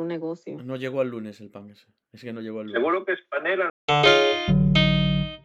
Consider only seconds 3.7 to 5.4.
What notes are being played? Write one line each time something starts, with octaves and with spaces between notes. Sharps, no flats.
D3
D#4 F4 G#4 C#5 F5
A1 D3 F#3
D#4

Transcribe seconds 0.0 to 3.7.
un negocio. No llegó al lunes el pan ese. Es que no llegó al lunes. Seguro que es panera,